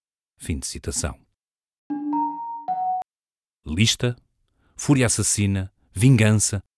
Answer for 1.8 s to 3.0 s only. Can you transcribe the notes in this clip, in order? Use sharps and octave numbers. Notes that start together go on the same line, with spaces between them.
D4
A#5
F#5